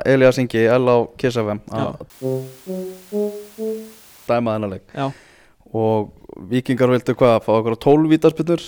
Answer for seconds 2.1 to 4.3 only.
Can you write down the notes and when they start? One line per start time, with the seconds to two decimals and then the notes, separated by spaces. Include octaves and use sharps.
2.22 C3
2.67 F#3
3.12 G#3
3.58 A3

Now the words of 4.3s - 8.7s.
dæma þennan leik. Já, og vikingar vildu hvað, fá okkur á 12 vítaspilur